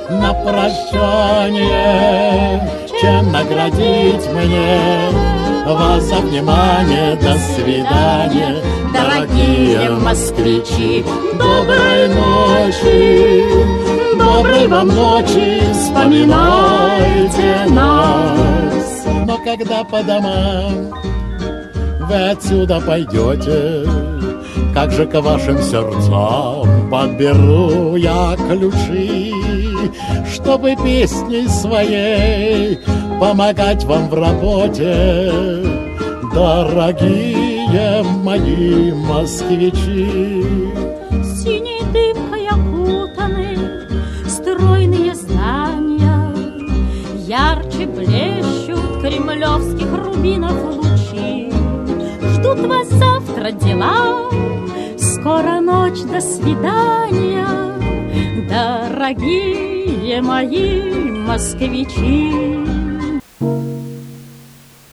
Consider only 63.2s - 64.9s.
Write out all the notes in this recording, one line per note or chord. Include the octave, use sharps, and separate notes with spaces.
C#3 A#3 E4 A#4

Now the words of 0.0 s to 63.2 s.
на прощание, чем наградить мне вас за. До свидания, дорогие москвичи. Доброй ночи, доброй вам ночи, вспоминайте нас. Но когда по домам вы отсюда пойдете, как же к вашим сердцам подберу я ключи, чтобы песней своей помогать вам в работе, дорогие мои москвичи. Синей дымкой окутаны стройные здания, Ярче блещут кремлевских рубинов лучи. Ждут вас завтра дела, скоро ночь, до свидания, Дорогие мои москвичи.